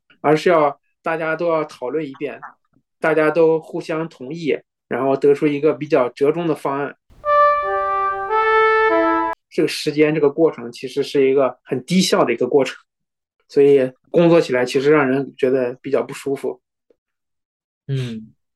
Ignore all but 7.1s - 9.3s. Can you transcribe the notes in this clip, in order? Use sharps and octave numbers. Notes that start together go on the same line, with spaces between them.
D5
G4
A4
E4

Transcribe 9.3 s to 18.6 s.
这个时间这个过程其实是一个很低效的一个过程，所以工作起来其实让人觉得比较不舒服。嗯。